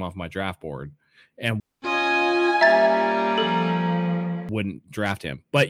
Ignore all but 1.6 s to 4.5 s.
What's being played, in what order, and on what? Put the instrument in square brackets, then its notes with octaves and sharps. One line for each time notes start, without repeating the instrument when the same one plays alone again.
[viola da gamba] C#4 D#5 [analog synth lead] F4 [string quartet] G#5
[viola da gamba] G3 A#3 C#4 [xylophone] E5 A6 [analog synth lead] A#5
[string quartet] F3 [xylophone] A4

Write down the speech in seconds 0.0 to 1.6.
off my draft board and